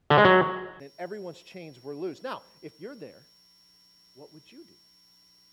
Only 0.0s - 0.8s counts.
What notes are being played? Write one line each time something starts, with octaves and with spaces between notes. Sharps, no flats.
D3
G#3
F#3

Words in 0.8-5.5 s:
and everyone's chains were loose. Now, if you're there, what would you do?